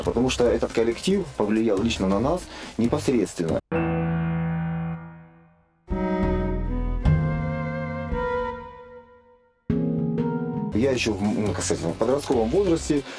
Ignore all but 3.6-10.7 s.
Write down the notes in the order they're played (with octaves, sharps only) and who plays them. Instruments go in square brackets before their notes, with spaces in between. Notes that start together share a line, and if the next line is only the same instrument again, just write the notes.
[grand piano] A1 E2 E7
[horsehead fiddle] F#3 D#4 [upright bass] G3
[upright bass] E1
[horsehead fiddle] B3
[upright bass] F2 D#3 [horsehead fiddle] A#3 C5
[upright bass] A#3 [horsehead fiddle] A#4 B4
[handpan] E3 A#3 C4 C#4 G#4
D3
B3 A#4
D3 G#3